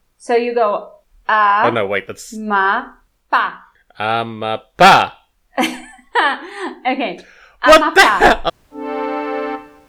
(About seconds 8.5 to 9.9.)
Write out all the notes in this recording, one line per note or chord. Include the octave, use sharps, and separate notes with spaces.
C4 D4 A4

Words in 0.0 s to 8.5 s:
So you go a Oh no, wait, that's ma pa. Amapa. okay. What the hell?